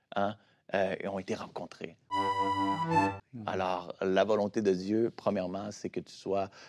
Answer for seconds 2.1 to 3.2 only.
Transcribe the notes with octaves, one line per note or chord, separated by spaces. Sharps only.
G2 B5
G2
G2
E3
G2 A5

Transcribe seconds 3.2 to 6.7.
Mhm. Alors, la volonté de Dieu, premièrement, c'est que tu sois...